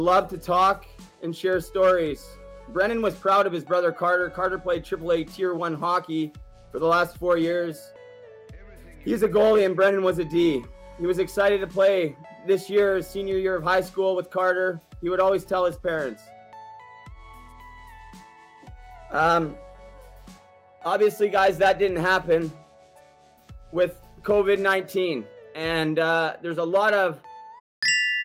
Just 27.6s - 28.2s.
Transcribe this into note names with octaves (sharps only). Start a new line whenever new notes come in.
A6 B6 F7